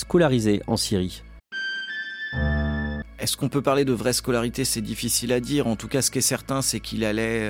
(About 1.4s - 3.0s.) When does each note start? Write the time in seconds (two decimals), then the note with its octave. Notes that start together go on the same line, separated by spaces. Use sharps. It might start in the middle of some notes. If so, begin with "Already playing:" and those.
1.53 G6
1.90 A6
2.32 D2